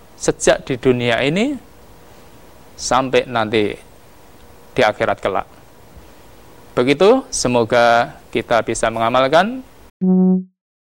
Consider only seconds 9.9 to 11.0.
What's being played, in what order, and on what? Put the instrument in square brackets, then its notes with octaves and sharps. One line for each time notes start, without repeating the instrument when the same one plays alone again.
[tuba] F#3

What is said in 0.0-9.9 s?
sejak di dunia ini sampai nanti di akhirat kelak. Begitu, semoga kita bisa mengamalkan.